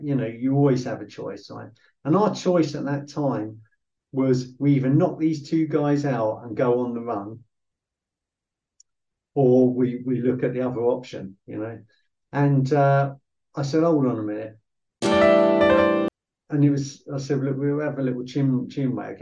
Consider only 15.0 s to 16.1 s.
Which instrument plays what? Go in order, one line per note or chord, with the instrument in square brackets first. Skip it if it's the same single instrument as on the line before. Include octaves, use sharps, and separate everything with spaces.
[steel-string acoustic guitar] A2 E3 G3 D4 G4
[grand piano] D5
E5
D5
C5
D5